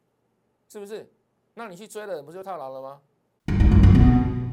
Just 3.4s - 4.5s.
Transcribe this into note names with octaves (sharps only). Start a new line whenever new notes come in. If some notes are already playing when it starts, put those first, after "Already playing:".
G2
G#2
F#2
G2
B2